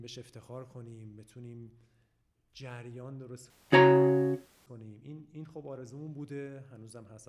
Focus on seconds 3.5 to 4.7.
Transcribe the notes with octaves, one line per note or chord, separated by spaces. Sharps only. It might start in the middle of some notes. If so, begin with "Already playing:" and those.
C#3 F#4 C#5 A#5